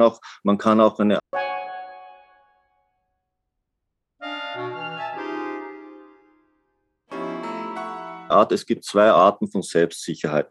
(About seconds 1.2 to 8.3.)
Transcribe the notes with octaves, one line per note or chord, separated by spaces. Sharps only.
C#5 F#5 G#5
C#4 D4 D5 D#5 F5
B2
E3 F6
E5 G#5 A5
C#4 D#4 F4 G4 G#4 C5
F3 B3 C#4 D#4 E4 G4 C#6
A3 A#5 B5 E6
E5 F#5 C#6